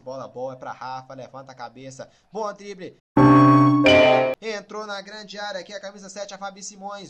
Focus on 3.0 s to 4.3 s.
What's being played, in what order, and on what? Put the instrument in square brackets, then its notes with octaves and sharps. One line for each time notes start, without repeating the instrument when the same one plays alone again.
[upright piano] C3 [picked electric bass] C#4 D4 [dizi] C#6
[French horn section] D2 C3 [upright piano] C5 D7 F#7 [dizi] D#5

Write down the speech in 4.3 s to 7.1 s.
Entrou na grande área aqui. A camisa 7, a Fabi Simões.